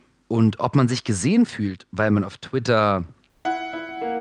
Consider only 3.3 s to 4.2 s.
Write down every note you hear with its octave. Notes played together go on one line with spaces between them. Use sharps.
E4 F#5
E4
A#3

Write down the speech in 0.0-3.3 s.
Und ob man sich gesehen fühlt, weil man auf Twitter